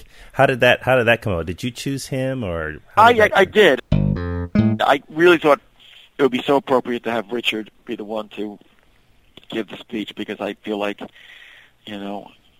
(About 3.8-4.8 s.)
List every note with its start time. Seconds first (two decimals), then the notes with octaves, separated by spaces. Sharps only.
3.92 G1
4.16 F2
4.55 A2 G#3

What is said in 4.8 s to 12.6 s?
I really thought it would be so appropriate to have Richard be the one to give the speech because I feel like, you know,